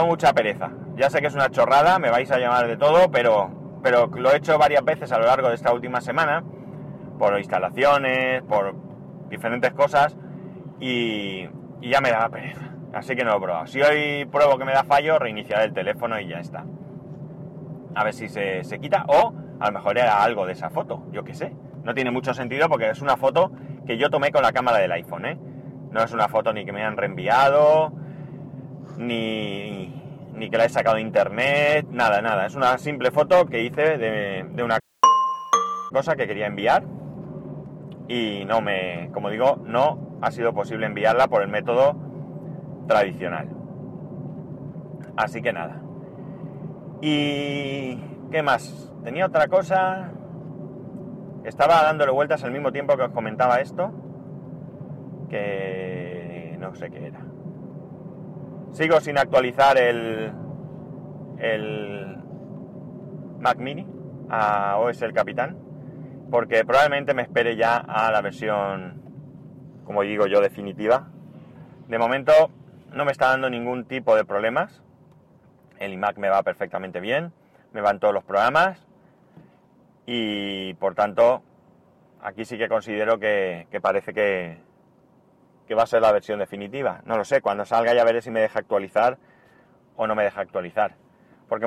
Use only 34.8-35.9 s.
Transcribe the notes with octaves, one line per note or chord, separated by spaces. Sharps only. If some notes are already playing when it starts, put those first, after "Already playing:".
C6
D6